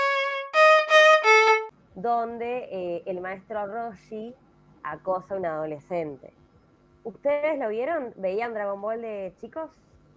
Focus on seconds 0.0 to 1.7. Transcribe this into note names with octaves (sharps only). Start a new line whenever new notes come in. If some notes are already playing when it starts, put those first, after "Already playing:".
Already playing: C#5
D#5
D#5
A4